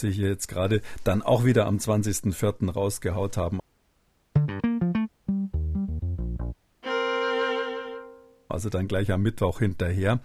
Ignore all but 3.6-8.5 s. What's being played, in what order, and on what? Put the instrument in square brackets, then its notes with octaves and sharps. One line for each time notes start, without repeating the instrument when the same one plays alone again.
[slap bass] D3
G2
A#3
F3
A3
[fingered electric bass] G3
D#2
G3
D#2
F2
A#1
A#1
[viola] C4 A#4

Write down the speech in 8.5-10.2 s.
Also dann gleich am Mittwoch hinterher.